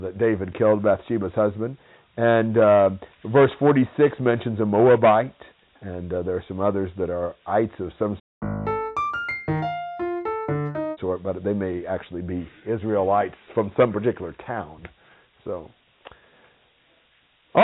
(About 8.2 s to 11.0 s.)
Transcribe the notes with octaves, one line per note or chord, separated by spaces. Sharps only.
G#1
A4
D6
F6
C7
D#3
F5
F4
A4
D3
D#4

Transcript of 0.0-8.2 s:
that David killed, Bathsheba's husband. And uh, verse 46 mentions a Moabite. And uh, there are some others that are ites of some